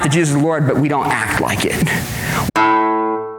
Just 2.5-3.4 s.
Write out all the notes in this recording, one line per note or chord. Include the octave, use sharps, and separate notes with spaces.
A2